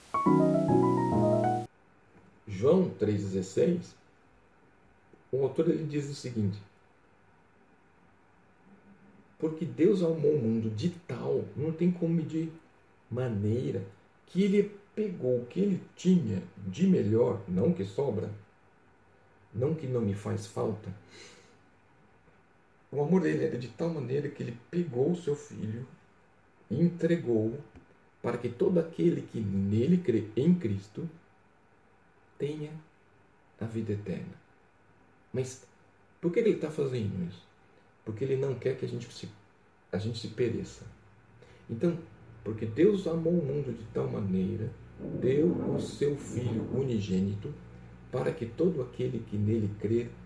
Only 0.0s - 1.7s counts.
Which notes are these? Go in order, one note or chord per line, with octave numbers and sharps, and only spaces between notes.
C#6
D#3 F#3 C#4 B5
D#5
E5
B2 F#3 C#4 E4 G#5
B5
A#5
A#2 G#3 D#4
D#5
E5
F#5